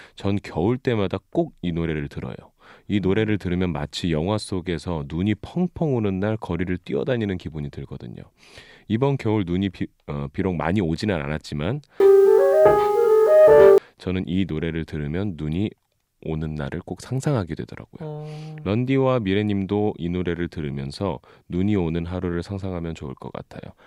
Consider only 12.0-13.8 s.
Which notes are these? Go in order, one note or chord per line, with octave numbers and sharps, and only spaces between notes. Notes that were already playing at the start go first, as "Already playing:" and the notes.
Already playing: G4 G#4
A4
C#5
D#5
G#4
A#4
A4
D#5
A4 D5
G4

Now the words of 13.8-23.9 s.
저는 이 노래를 들으면 눈이 오는 날을 꼭 상상하게 되더라고요. 어, 런디와 미래님도 이 노래를 들으면서 눈이 오는 하루를 상상하면 좋을 것 같아요.